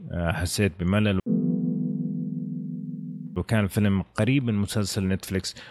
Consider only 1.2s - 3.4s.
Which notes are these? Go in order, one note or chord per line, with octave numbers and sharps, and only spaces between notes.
D#3 F3 G3 A3 B3